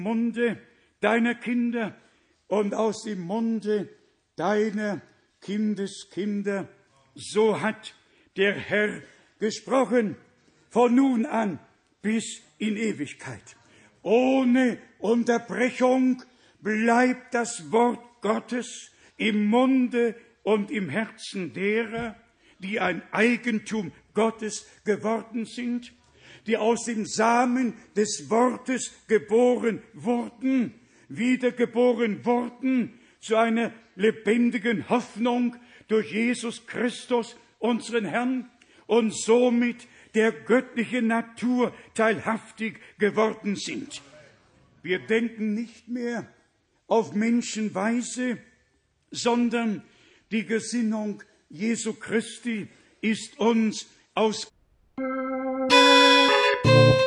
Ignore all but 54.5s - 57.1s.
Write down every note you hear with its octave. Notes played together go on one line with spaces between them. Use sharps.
C4
C#4 B4 G#6
G#4 C#5 A5
A#2 D3 C5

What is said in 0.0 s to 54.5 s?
Munde deiner Kinder und aus dem Munde deiner Kindeskinder. So hat der Herr gesprochen, von nun an bis in Ewigkeit. Ohne Unterbrechung bleibt das Wort Gottes im Munde und im Herzen derer, die ein Eigentum Gottes geworden sind, die aus dem Samen des Wortes geboren wurden, wiedergeboren wurden zu einer lebendigen Hoffnung durch Jesus Christus, unseren Herrn, und somit der göttlichen Natur teilhaftig geworden sind. Wir denken nicht mehr auf Menschenweise, sondern die Gesinnung Jesu Christi ist uns aus